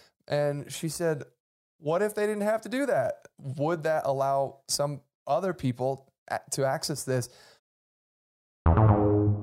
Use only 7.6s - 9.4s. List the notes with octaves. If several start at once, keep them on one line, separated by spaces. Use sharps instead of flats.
E2
A2
G#2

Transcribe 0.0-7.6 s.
And she said, what if they didn't have to do that? Would that allow some other people to access this